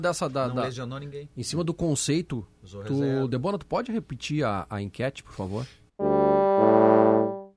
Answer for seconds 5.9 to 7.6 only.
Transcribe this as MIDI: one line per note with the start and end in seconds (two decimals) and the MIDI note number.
6.01 6.40 38
6.01 7.48 55
6.58 7.27 45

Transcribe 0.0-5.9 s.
dessa da, não da, lesionou ninguém. Em cima do conceito, tu, Debona, tu pode repetir a, a enquete, por favor?